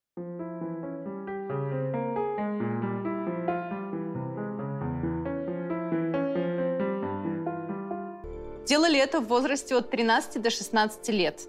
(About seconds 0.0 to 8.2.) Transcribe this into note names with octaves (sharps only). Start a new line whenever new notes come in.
F3
E4
E3
C#4
G3
G4
C#3
C4
A#3
G#4
G#3
A#2
G3
E4
F3
F4
G3
E3
C3
G#3
C#3
E2
E3
C#4
F3
E4
E3
C#4
F3
C4
G3
G2
E3
F4
G3
F4